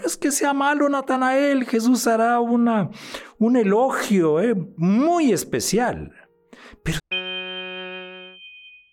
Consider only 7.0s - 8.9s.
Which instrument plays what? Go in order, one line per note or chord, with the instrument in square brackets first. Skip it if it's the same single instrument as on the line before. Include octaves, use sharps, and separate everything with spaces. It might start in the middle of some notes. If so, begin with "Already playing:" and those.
[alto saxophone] F#3 [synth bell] D#7 G7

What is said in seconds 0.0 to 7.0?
no es que sea malo Natanael, Jesús hará una, un elogio eh, muy especial. Pero